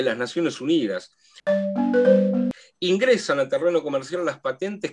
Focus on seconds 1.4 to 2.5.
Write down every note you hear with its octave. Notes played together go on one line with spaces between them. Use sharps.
G3 D5
B3 D4
B4
G3 C5
B3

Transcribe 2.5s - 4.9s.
ingresan al terreno comercial las patentes